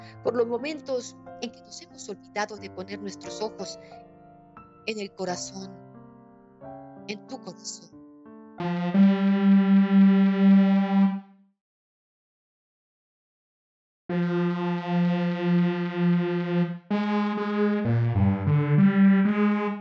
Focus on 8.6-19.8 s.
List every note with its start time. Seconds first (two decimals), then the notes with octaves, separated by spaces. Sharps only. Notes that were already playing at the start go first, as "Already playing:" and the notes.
Already playing: F3
8.94 G3
14.09 F3
16.90 G#3
17.37 G#3
17.85 A#2
18.15 G2
18.47 D3
18.78 G3
19.25 G#3